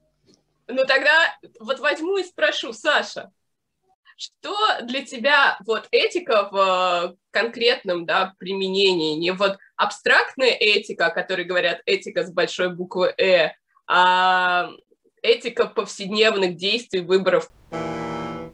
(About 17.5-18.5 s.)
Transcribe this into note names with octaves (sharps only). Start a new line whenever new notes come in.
D#2 A#2 E3